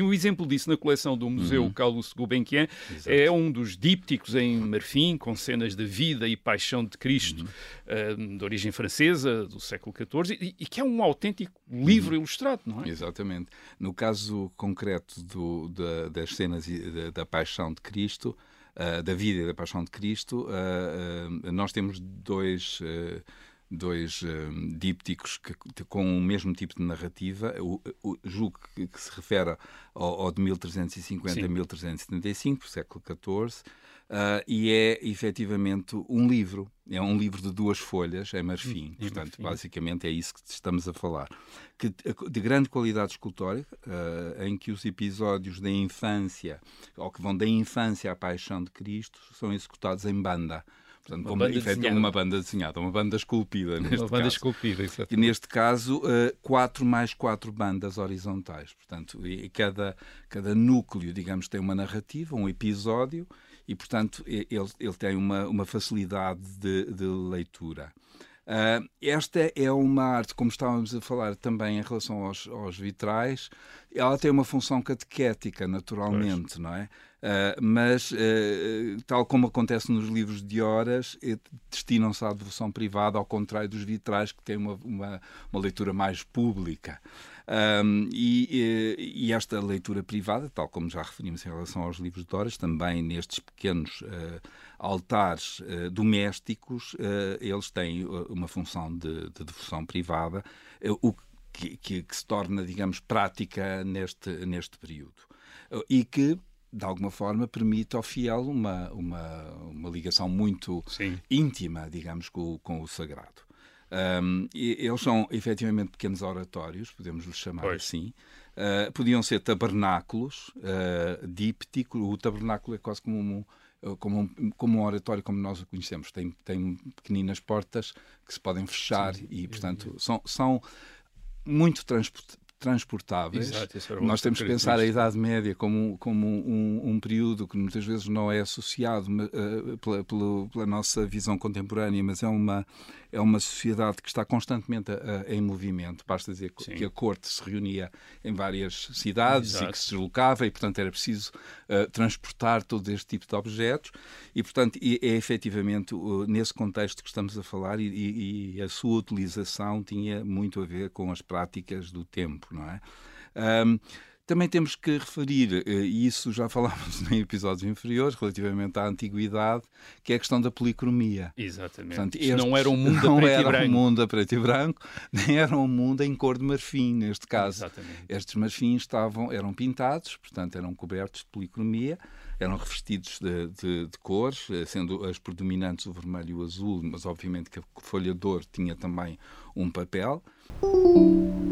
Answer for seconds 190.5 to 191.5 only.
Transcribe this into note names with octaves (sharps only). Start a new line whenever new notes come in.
G4
F#4
F4
F#3 D4 E4